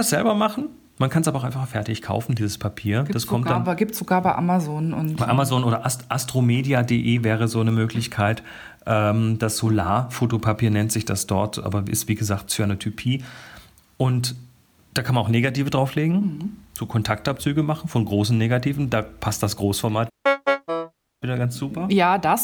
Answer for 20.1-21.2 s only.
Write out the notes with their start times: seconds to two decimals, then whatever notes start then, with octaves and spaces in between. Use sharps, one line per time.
20.26 C#4
20.47 C#4
20.69 E3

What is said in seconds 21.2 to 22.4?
wieder ganz super. Ja, das.